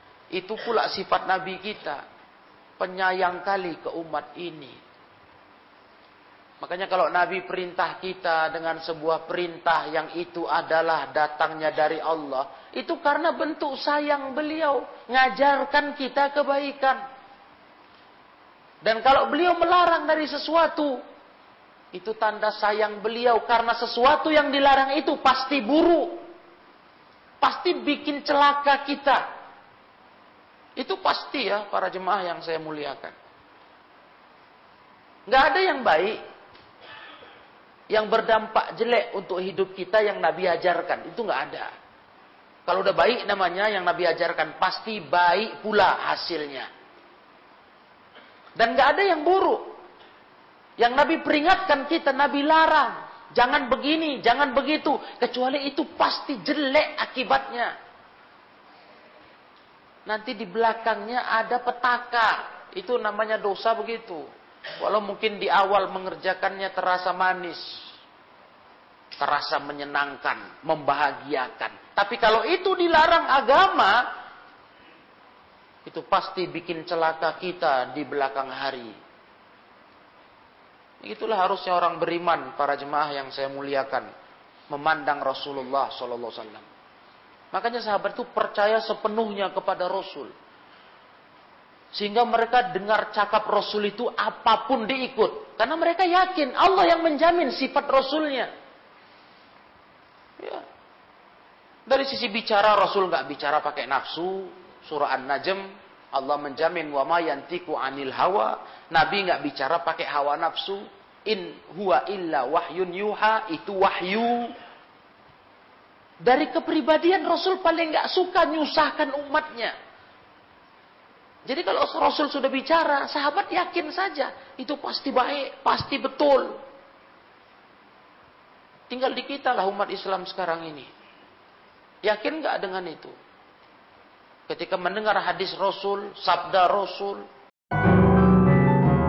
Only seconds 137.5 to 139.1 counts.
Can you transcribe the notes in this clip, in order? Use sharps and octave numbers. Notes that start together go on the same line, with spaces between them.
G#1 B4 F#5
D#2 B2 F#3 G4
D6 E6 G6
C#3 A4 B6
A5
D#2 A#3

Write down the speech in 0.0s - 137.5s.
Itu pula sifat Nabi kita. Penyayang kali ke umat ini. Makanya kalau Nabi perintah kita dengan sebuah perintah yang itu adalah datangnya dari Allah, itu karena bentuk sayang beliau ngajarkan kita kebaikan. Dan kalau beliau melarang dari sesuatu, itu tanda sayang beliau karena sesuatu yang dilarang itu pasti buruk. Pasti bikin celaka kita. Itu pasti ya para jemaah yang saya muliakan. Gak ada yang baik yang berdampak jelek untuk hidup kita yang Nabi ajarkan. Itu nggak ada. Kalau udah baik namanya yang Nabi ajarkan pasti baik pula hasilnya. Dan nggak ada yang buruk. Yang Nabi peringatkan kita, Nabi larang. Jangan begini, jangan begitu. Kecuali itu pasti jelek akibatnya. Nanti di belakangnya ada petaka. Itu namanya dosa begitu. Walau mungkin di awal mengerjakannya terasa manis. Terasa menyenangkan, membahagiakan. Tapi kalau itu dilarang agama, itu pasti bikin celaka kita di belakang hari. Itulah harusnya orang beriman, para jemaah yang saya muliakan, memandang Rasulullah Wasallam. Makanya sahabat itu percaya sepenuhnya kepada Rasul. Sehingga mereka dengar cakap Rasul itu apa pun diikut. Karena mereka yakin Allah yang menjamin sifat Rasulnya. Ya. Dari sisi bicara Rasul nggak bicara pakai nafsu. Surah An-Najm Allah menjamin wa yantiku anil hawa. Nabi nggak bicara pakai hawa nafsu. In huwa illa wahyun yuha itu wahyu. Dari kepribadian Rasul paling nggak suka nyusahkan umatnya. Jadi kalau Rasul sudah bicara, sahabat yakin saja. Itu pasti baik, pasti betul. Tinggal di kita lah umat Islam sekarang ini. Yakin nggak dengan itu? Ketika mendengar hadis Rasul, sabda Rasul,